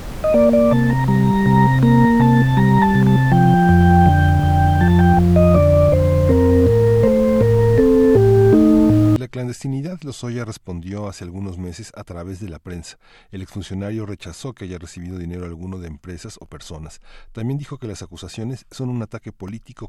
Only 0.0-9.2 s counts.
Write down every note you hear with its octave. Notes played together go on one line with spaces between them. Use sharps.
D#5
A#3 D5
D5
C3 A5
A#5
G3 A#5
C3
A#3 A#5
C3 A5
G3 A#5
A5
C3
A5
F3 G5
F2
D3
F2
F3 A5
G5
F2
D#5
D3 D5
F2 C5
C4 A#4
A2
A3 C5
A2 A#4
C4 A4
A2 G4
A3 D#4
A2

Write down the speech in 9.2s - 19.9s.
la clandestinidad, Lozoya respondió hace algunos meses a través de la prensa. El exfuncionario rechazó que haya recibido dinero alguno de empresas o personas. También dijo que las acusaciones son un ataque político